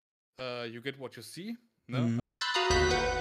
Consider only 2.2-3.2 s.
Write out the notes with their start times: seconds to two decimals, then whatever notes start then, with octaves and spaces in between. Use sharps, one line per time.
2.41 B5 C6 E6 F#6 G6 A6
2.54 F#4 F5 A#5 B5 D#6 F#6
2.70 G1 D#2 F#4 F#6 G6 B6
2.90 B4 F#5 G6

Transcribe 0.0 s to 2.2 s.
Äh, you get what you see. Ne? Mhm.